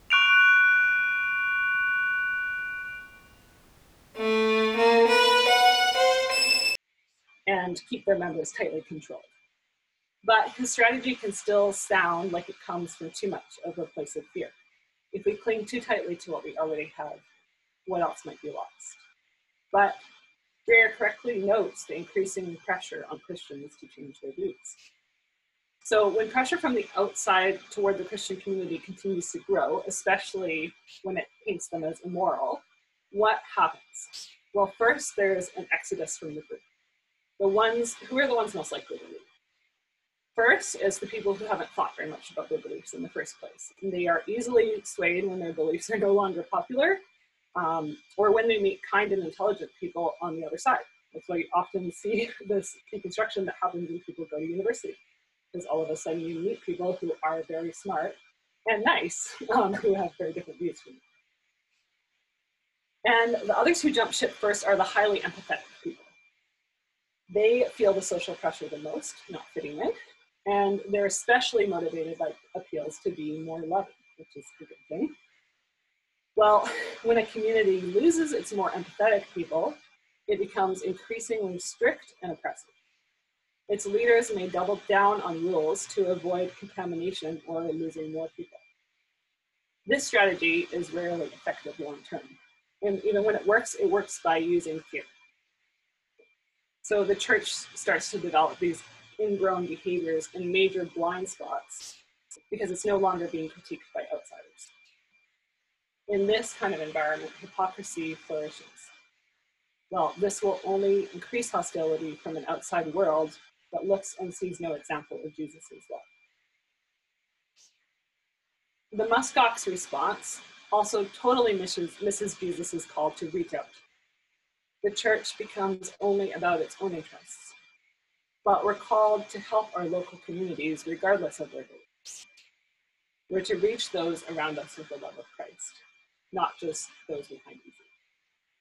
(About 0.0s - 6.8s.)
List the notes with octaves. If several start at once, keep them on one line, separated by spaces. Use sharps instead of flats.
C#6 F#6 D7 F7
A3
A#3
B4
F#5
C5
E7